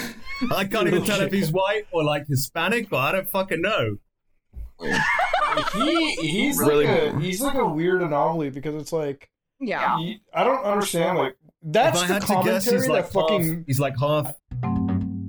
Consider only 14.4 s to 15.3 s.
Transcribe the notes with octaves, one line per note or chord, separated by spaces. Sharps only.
B2
G2 C3 F#3 A3 C4
E2
F#2
G2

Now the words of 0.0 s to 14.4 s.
I can't even tell if he's white or like Hispanic, but I don't fucking know. he he's Really? like a, he's like a weird anomaly because it's like Yeah. he, I don't understand like that's the had to guess, commentary he's like that fucking half, he's like half.